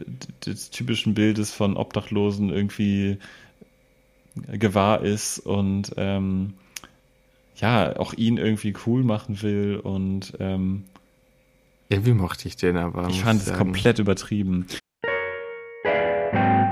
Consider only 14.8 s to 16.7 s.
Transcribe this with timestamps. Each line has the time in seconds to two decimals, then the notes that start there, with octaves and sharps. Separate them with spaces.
15.04 A#4 C#5
15.85 G#4 B4 D5 E5 F5
16.33 G#2 F#3 A#3 C4 G#4 G5